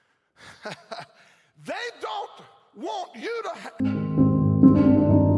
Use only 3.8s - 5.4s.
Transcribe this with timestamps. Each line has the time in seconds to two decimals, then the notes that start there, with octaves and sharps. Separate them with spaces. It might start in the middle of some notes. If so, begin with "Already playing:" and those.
Already playing: G#2 C4
3.95 D#3
4.18 G#1 C4
4.41 G#1
4.63 G2 C4
4.75 D4
4.86 D#3 C4
4.97 D4
5.09 G1 D#4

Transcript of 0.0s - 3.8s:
they don't want you to.